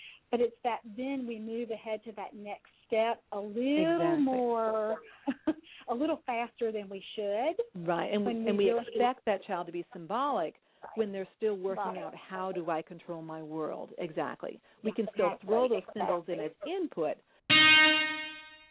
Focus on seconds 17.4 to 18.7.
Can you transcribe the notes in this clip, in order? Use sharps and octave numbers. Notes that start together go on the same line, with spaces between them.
D#4